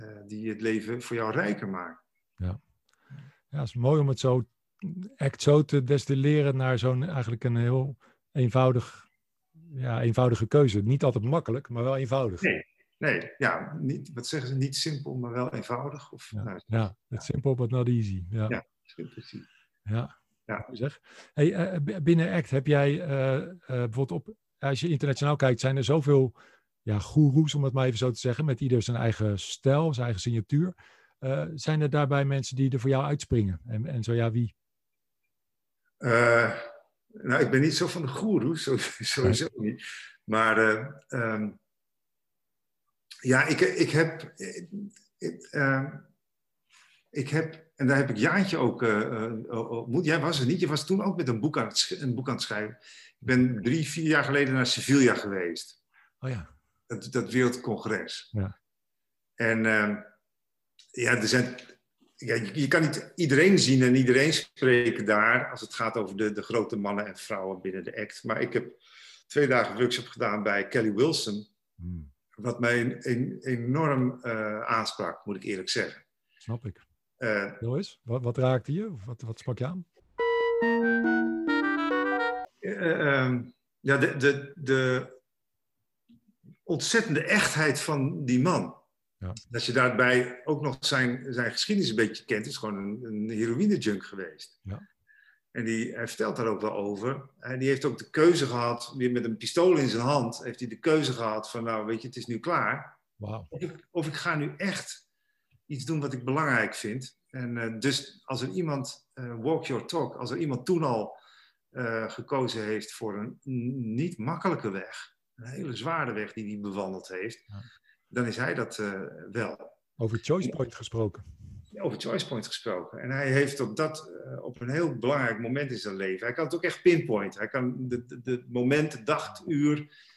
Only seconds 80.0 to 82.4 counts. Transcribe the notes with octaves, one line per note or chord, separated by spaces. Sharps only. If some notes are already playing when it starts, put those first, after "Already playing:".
A#4 B5
A#4
A#3 A#5
A#3 G5
E4 F#5
E4
D4 A#4
G4
D4
E4
F#4 B4
G4
F#5
A#4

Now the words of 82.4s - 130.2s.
Eh, ehm, ja, de, de, de ontzettende echtheid van die man. Ja. Dat je daarbij ook nog zijn, zijn geschiedenis een beetje kent. is gewoon een, een heroïne-junk geweest. Ja. En die, hij vertelt daar ook wel over. En die heeft ook de keuze gehad, weer met een pistool in zijn hand, heeft hij de keuze gehad van, nou weet je, het is nu klaar. Of ik, of ik ga nu echt iets doen wat ik belangrijk vind. En eh, dus als er iemand, eh, walk your talk, als er iemand toen al eh, gekozen heeft voor een niet makkelijke weg, een hele zware weg die hij bewandeld heeft, Ja. Dan is hij dat eh, wel. Over Choice Point gesproken. Over Choice Point gesproken. En hij heeft op dat, eh, op een heel belangrijk moment in zijn leven, hij kan het ook echt pinpoint. Hij kan de, de, de moment, dag, uur